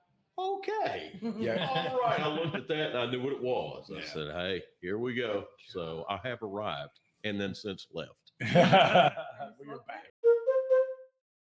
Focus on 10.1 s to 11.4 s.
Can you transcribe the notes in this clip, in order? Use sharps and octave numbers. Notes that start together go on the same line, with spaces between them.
A#4
C5
C5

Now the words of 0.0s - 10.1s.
"Okay." yeah. All right. I looked at that and I knew what it was. I Yeah. said, Hey, here we go. So I have arrived and then since left. but you're back.